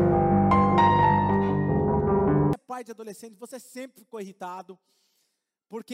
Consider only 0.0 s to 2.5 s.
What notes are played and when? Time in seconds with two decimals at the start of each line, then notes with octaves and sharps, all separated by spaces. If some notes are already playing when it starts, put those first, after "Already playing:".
Already playing: G1 F3
0.12 G1
0.31 G2
0.51 G1 C6
0.71 F3
0.78 A#5
0.90 G1
0.99 A#5
1.03 A5
1.10 G2
1.29 G3 A#5
1.49 D3
1.68 E1
1.88 D2
2.07 G3
2.27 D3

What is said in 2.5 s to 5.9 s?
é pai de adolescente, você sempre ficou irritado, porque